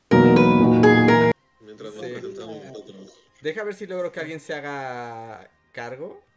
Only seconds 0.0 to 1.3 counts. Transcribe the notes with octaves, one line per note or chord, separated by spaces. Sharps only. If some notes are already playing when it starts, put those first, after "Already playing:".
E2 B2 F#3 A#3 D#4 A#4
B4
A#2 A#3 D#4 F#4
G#4
E3 A#4